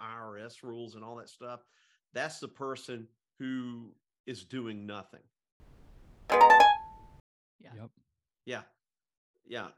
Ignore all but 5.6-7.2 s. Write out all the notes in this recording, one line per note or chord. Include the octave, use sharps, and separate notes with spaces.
B2 G#3 B3
A#5
A5
G#5